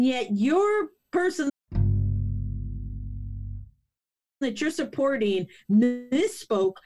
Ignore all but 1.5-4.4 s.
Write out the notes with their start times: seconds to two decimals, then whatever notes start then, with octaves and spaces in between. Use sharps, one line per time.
1.72 G1 C#2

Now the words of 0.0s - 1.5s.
yet your person